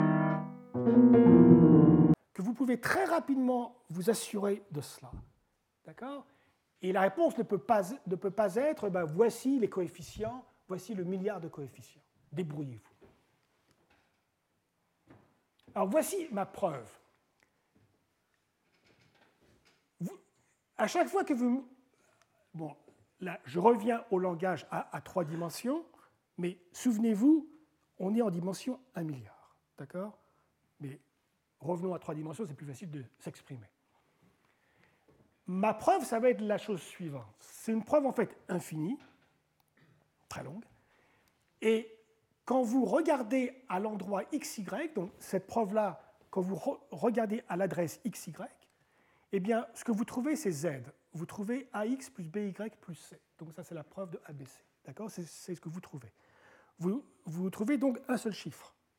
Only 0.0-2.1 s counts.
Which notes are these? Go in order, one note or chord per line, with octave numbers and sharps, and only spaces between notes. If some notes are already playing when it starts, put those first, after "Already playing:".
Already playing: D#3 G3 B3 E4
B2 B3
A#3
B2 B3
A#2 A#3
F3
E2 E3
E3
D#3
D3
D#2 D#3